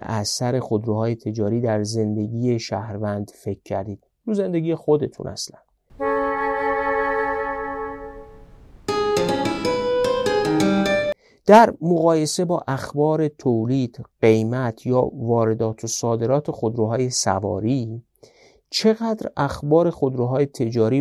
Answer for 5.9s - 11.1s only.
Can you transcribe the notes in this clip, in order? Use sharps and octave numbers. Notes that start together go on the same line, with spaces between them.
C#4 A4
G#4
F3
C#4
E4
B4
C5
G#4
D#3
G3
D5